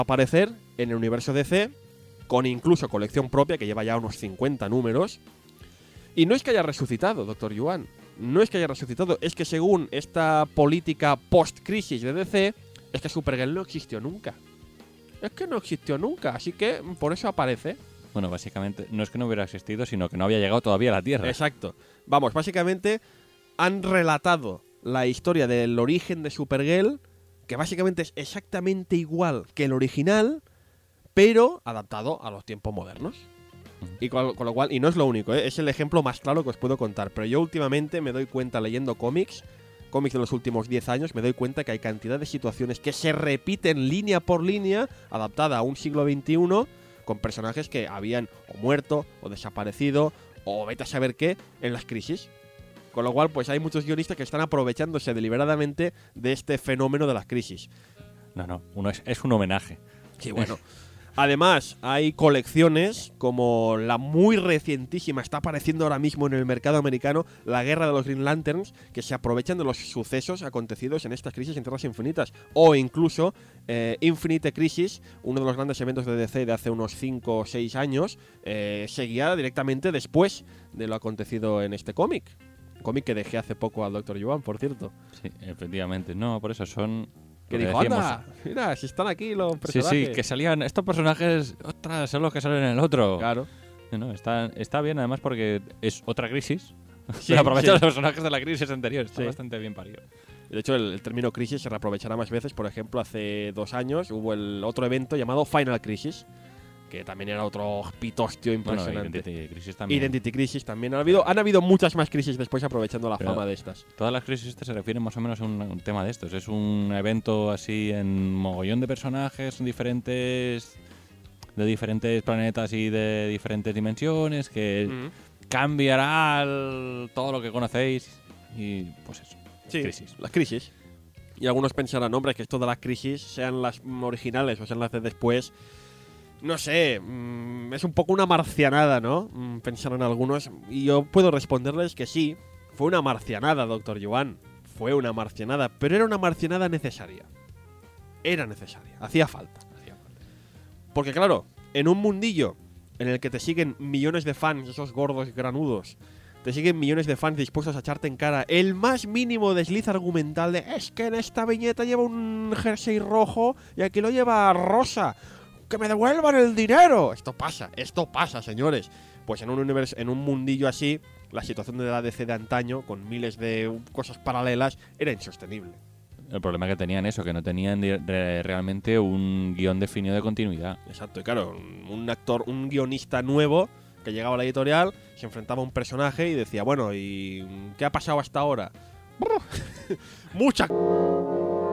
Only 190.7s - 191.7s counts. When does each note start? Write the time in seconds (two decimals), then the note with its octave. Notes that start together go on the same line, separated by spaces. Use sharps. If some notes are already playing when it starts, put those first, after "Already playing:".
Already playing: F#2 C#3 F3 G#3
190.88 G#4
191.21 F#2 C#3 F3 G#3 D4
191.49 D4
191.55 F4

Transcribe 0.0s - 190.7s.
a aparecer en el universo DC, con incluso colección propia, que lleva ya unos 50 números. Y no es que haya resucitado, Doctor Yuan. No es que haya resucitado, es que según esta política post-crisis de DC, es que Supergirl no existió nunca. Es que no existió nunca, así que por eso aparece. Bueno, básicamente no es que no hubiera existido, sino que no había llegado todavía a la Tierra. Exacto. Vamos, básicamente han relatado la historia del origen de Supergirl, que básicamente es exactamente igual que el original, pero adaptado a los tiempos modernos. Y con, con lo cual, y no es lo único, ¿eh? es el ejemplo más claro que os puedo contar. Pero yo últimamente me doy cuenta leyendo cómics, cómics de los últimos 10 años, me doy cuenta que hay cantidad de situaciones que se repiten línea por línea, adaptada a un siglo XXI, con personajes que habían o muerto, o desaparecido, o vete a saber qué, en las crisis. Con lo cual, pues hay muchos guionistas que están aprovechándose deliberadamente de este fenómeno de las crisis. No, no, uno es, es un homenaje. Sí, bueno. Además, hay colecciones como la muy recientísima, está apareciendo ahora mismo en el mercado americano, la Guerra de los Green Lanterns, que se aprovechan de los sucesos acontecidos en estas crisis en Tierras Infinitas. O incluso eh, Infinite Crisis, uno de los grandes eventos de DC de hace unos 5 o 6 años, eh, seguía directamente después de lo acontecido en este cómic. Cómic que dejé hace poco al Dr. Joan, por cierto. Sí, efectivamente. No, por eso son. Que dijo, decíamos. anda, mira, si están aquí los Sí, personajes. sí, que salían. Estos personajes, ostras, son los que salen en el otro. Claro. No, está, está bien además porque es otra crisis. Sí, Se aprovecha sí. los personajes de la crisis anterior. Está Sí. bastante bien parido. De hecho, el, el término crisis se reaprovechará más veces. Por ejemplo, hace dos años hubo el otro evento llamado Final Crisis, que también era otro pitostio Bueno, impresionante. Identity Crisis también. Identity Crisis también. Han habido, han habido muchas más crisis después aprovechando la Pero- fama de estas. Todas las crisis estas se refieren más o menos a un, un tema de estos. Es un evento así en mogollón de personajes diferentes de diferentes planetas y de diferentes dimensiones que Mm. cambiará el- todo lo que conocéis y pues eso. Sí, crisis. las crisis. Y algunos pensarán, hombre, que esto de las crisis, sean las originales o sean las de después, no sé, mm, es un poco una marcianada, ¿no? Mm, Pensarán algunos. Y yo puedo responderles que sí, fue una marcianada, doctor Joan. Fue una marcianada, pero era una marcianada necesaria. Era necesaria, hacía falta. Porque claro, en un mundillo en el que te siguen millones de fans, esos gordos granudos, te siguen millones de fans dispuestos a echarte en cara el más mínimo desliz argumental de es que en esta viñeta lleva un jersey rojo y aquí lo lleva rosa. ¡Que me devuelvan el dinero! Esto pasa, esto pasa, señores. Pues en un universo, en un mundillo así, la situación de la DC de antaño, con miles de cosas paralelas, era insostenible. El problema que tenían eso, que no tenían re- realmente un guion definido de continuidad. Exacto, y claro, un- actor, un guionista nuevo que llegaba a la editorial, se enfrentaba a un personaje y decía, bueno, ¿y qué ha pasado hasta ahora? Muchas